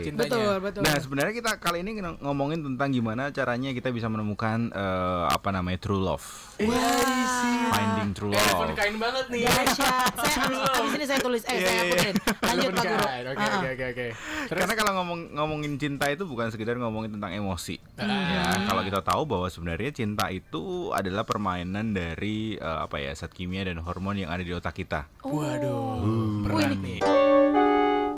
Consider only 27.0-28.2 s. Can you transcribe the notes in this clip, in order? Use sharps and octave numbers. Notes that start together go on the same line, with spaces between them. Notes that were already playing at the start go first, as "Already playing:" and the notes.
G2 D4 G4
C#5
F#4 G#4 F#5